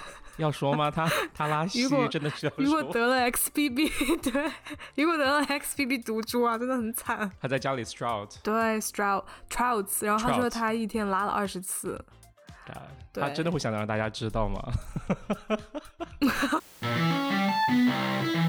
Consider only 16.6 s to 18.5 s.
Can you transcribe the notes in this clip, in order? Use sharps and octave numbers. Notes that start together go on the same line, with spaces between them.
A#2
E3
C#4
G3
A5
B3
C2
E4
E3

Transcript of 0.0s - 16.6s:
要说吗？他 他拉稀，真的是要说。雨果得了 XBB， 对，雨果得了 XBB 毒株啊，真的很惨。他在家里 strout，对 strout，trouts，然后他说他一天拉了二十次。他真的会想让大家知道吗？